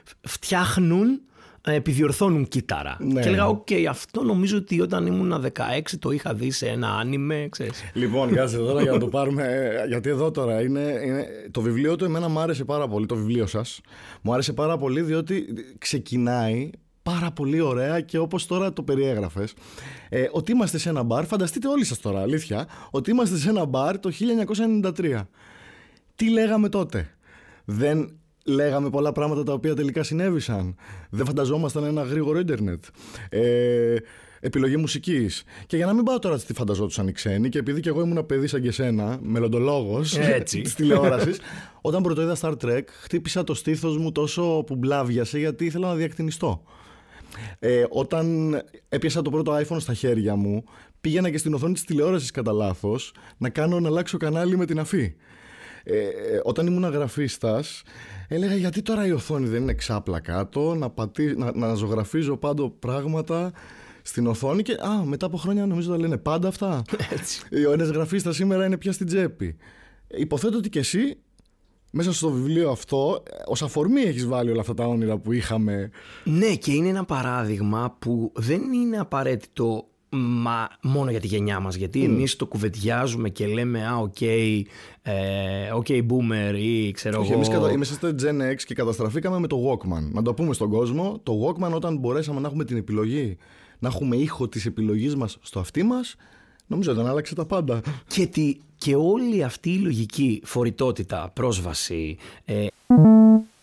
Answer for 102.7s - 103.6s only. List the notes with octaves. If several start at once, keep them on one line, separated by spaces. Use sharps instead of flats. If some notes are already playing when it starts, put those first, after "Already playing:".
B3
D#3
A3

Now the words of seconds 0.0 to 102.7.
φτιάχνουν ε, επιδιορθώνουν κύτταρα. Ναι. Και έλεγα, OK, okay, αυτό νομίζω ότι όταν ήμουν 16 το είχα δει σε ένα άνιμε, ξέρεις. Λοιπόν, κάτσε τώρα για να το πάρουμε, γιατί εδώ τώρα είναι, είναι, το βιβλίο του εμένα μου άρεσε πάρα πολύ, το βιβλίο σας. Μου άρεσε πάρα πολύ διότι ξεκινάει πάρα πολύ ωραία και όπως τώρα το περιέγραφες ε, ότι είμαστε σε ένα μπαρ, φανταστείτε όλοι σας τώρα αλήθεια, ότι είμαστε σε ένα μπαρ το 1993. Τι λέγαμε τότε; Δεν λέγαμε πολλά πράγματα τα οποία τελικά συνέβησαν. Δεν φανταζόμασταν ένα γρήγορο ίντερνετ. Ε, επιλογή μουσικής. Και για να μην πάω τώρα τι φανταζόντουσαν οι ξένοι, και επειδή και εγώ ήμουν παιδί σαν και εσένα, μελλοντολόγος της τηλεόρασης, όταν πρώτο είδα Star Trek, χτύπησα το στήθος μου τόσο που μπλάβιασε γιατί ήθελα να διακτηνιστώ. Ε, όταν έπιασα το πρώτο iPhone στα χέρια μου, πήγαινα και στην οθόνη της τηλεόρασης κατά λάθος να κάνω να αλλάξω κανάλι με την αφή. Ε, ε, όταν ήμουν γραφίστας έλεγα γιατί τώρα η οθόνη δεν είναι ξάπλα κάτω να, πατή, να, να ζωγραφίζω πάντο πράγματα στην οθόνη και α, μετά από χρόνια νομίζω τα λένε πάντα αυτά. Έτσι. Ο ένας γραφίστας σήμερα είναι πια στην τσέπη. Υποθέτω ότι και εσύ μέσα στο βιβλίο αυτό, ως αφορμή έχεις βάλει όλα αυτά τα όνειρα που είχαμε. Ναι, και είναι ένα παράδειγμα που δεν είναι απαραίτητο μα, μόνο για τη γενιά μας γιατί mm. εμείς το κουβεντιάζουμε και λέμε α, OK, okay, ε, okay, boomer ή ξέρω εγώ εμείς κατα... είμαστε Gen X και καταστραφήκαμε με το Walkman να το πούμε στον κόσμο το Walkman όταν μπορέσαμε να έχουμε την επιλογή να έχουμε ήχο της επιλογής μας στο αυτί μας νομίζω δεν άλλαξε τα πάντα και, τη, και όλη αυτή η λογική φορητότητα, πρόσβαση ε,